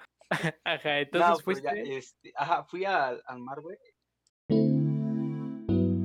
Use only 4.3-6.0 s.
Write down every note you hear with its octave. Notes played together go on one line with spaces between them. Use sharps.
D3 A3 C4 E4
G2 F#3 B3 E4